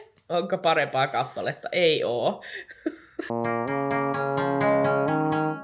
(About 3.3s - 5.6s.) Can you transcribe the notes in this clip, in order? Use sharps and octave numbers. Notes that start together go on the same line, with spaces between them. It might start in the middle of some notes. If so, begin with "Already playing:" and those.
Already playing: A#2
A#3
C#3 A#3
A#3
C#3 C#4
F3
G#3
C#4
D#3 C#4
C#4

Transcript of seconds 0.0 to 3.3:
Onko parempaa kappaletta? Ei oo.